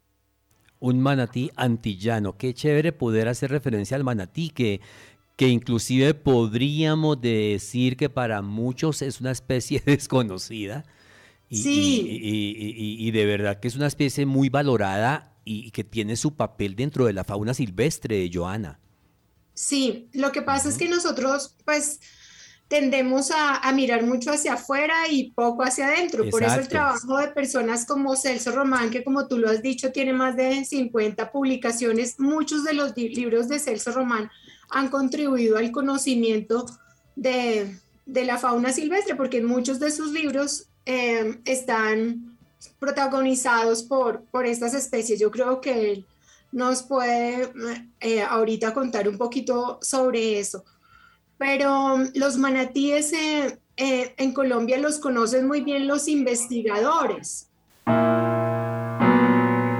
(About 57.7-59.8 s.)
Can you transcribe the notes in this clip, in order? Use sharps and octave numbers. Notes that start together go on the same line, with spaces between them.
A#2 A#3 E4
A#2 F#3 B3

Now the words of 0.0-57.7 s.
Un manatí antillano. Qué chévere poder hacer referencia al manatí, que, que inclusive podríamos decir que para muchos es una especie desconocida. sí. y, de verdad que es una especie muy valorada y, que tiene su papel dentro de la fauna silvestre, de Joana. Sí, lo que pasa es que nosotros, pues, tendemos a, mirar mucho hacia afuera y poco hacia adentro. Por eso el trabajo de personas como Celso Román, que como tú lo has dicho, tiene más de 50 publicaciones, muchos de los libros de Celso Román han contribuido al conocimiento de, la fauna silvestre, porque en muchos de sus libros eh, están protagonizados por, por estas especies. Yo creo que él nos puede eh, ahorita contar un poquito sobre eso. Pero los manatíes eh, eh, en Colombia los conocen muy bien los investigadores,